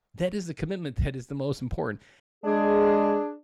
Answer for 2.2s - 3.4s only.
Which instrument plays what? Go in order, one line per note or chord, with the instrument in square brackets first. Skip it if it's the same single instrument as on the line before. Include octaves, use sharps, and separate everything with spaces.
[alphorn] G#3 [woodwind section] D4 G#4